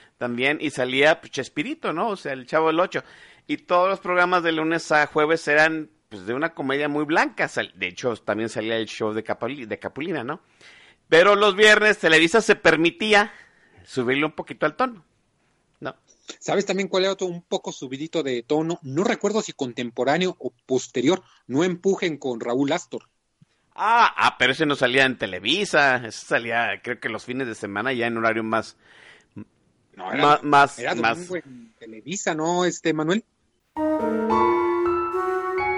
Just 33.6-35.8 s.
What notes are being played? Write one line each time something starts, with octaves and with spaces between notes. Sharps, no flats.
D#4 A#5
A3 A#4
F4 A5 B5 C#6
E6
F#4
G#5 C#7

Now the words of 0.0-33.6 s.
también, y salía pues, Chespirito, ¿no? O sea, el Chavo del Ocho. Y todos los programas de lunes a jueves eran pues de una comedia muy blanca. De hecho, también salía el show de, de Capulina, ¿no? Pero los viernes Televisa se permitía subirle un poquito al tono, ¿no? ¿Sabes también cuál era otro un poco subidito de tono? No recuerdo si contemporáneo o posterior. No empujen con Raúl Astor. Ah, ah, pero ese no salía en Televisa, ese salía creo que los fines de semana ya en horario más... No, Ma- más- era más- domingo en Televisa, ¿no, este Manuel?